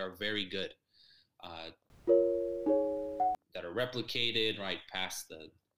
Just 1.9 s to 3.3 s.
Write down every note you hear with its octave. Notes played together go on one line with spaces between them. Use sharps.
F4 A#4 C#5
D#4 G#4 C#5
F#5